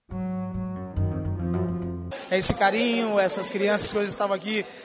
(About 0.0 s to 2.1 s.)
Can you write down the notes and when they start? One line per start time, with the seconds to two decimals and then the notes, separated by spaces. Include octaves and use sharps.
0.11 G#2 F#3
0.54 G#2 F#3
0.76 F#2
0.96 F#2 D#3
1.11 F2
1.25 F#2
1.39 F2 F3
1.53 F#2
1.68 F2
1.82 F2